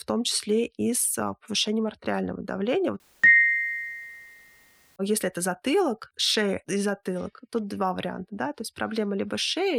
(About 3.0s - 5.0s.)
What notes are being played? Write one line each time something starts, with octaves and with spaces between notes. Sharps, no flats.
A#6 C7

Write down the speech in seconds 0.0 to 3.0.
том числе и с а, повышением артериального давления.